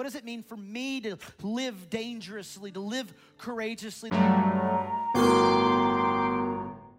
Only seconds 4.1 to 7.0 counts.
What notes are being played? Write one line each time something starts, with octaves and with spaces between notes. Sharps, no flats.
G2 F#3 G3 A3 A#5
G1 A2 B3 F#4 A#4 G5 C6 D6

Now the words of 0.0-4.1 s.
What does it mean for me to live dangerously, to live courageously?